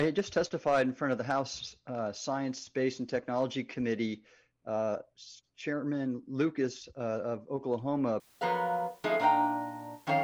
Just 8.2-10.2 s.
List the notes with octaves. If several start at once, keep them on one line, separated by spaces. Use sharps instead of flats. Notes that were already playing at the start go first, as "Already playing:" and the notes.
F3 F#3 B3 A#4 B4 F5
F3 G#3 A3 C4 D#4 E4
A#2 D4 D#4 B4 G5 A#5
F2 D#3 C#4 A4 C#5 F5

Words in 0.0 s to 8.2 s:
had just testified in front of the House uh, Science, Space, and Technology Committee. Uh, Chairman Lucas uh, of Oklahoma